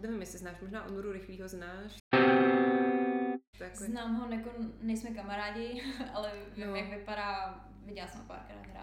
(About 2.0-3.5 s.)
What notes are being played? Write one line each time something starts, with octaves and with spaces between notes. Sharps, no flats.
B3 C4 F#4 G4 C5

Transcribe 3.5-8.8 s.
To jako... Znám ho, jako nejsme kamarádi, ale vím, no. jak vypadá, viděla jsem ho párkrát hrát.